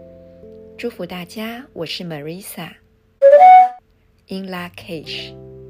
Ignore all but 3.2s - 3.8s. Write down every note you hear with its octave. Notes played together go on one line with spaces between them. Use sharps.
C#5
D5
F#5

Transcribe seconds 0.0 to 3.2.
祝福大家，我是 Marisa。